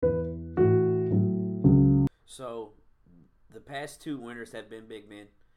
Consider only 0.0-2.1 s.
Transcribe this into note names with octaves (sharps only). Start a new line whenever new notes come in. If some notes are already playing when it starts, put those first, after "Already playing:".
E2 E3 B4
A2 E3 F#4
A2 F#3
C#2 C#3 F#3